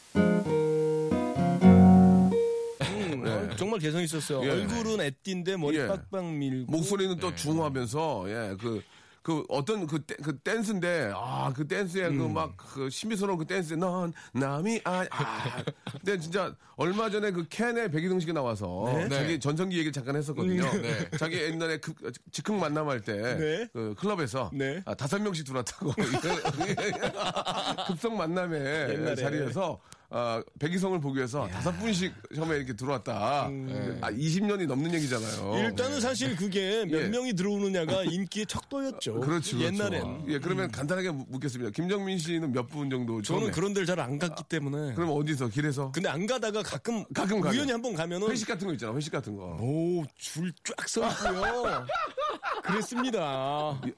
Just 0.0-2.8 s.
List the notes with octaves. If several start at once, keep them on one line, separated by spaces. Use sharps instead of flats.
F3 G#3 D4
D#3 A#4
B3 D#4 F4
C#3 F3
F#2 C3 F#3 A#3 F#4 F5
A#4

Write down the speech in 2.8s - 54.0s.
음, 예. 어, 정말 개성 있었어요. 예. 얼굴은 애띠인데 머리 예. 빡빡 밀고 목소리는 네. 또 중후하면서, 예, 그, 그 어떤 그, 댄- 그 댄스인데, 아, 그 댄스에 그 음. 막그 신비스러운 그 댄스에 넌 남이 아, 아. 근데 진짜 얼마 전에 그 캔의 백이동 씨가 나와서 자기 네. 전성기 얘기를 잠깐 했었거든요. 네. 자기 옛날에 그, 즉흥 만남할 때, 네. 그 클럽에서 네. 아, 다섯 명씩 들어왔다고. 급성 만남의 옛날에. 자리에서 아, 백이성을 보기 위해서 다섯 분씩 처음에 이렇게 들어왔다. 아, 20년이 넘는 얘기잖아요. 일단은 사실 그게 몇 어. 예. 명이 들어오느냐가 인기의 척도였죠. 그렇죠. 그렇죠. 옛날엔. 예, 그러면 간단하게 묻- 묻겠습니다. 김정민 씨는 몇 분 정도 처음에? 저는 그런 데를 잘 안 갔기 때문에. 그럼 어디서 길에서 근데 안 가다가 가끔 가끔 가요. 우연히 한 번 가면은 회식 같은 거 있잖아. 회식 같은 거. 오, 줄 쫙 서 있고요. 그랬습니다.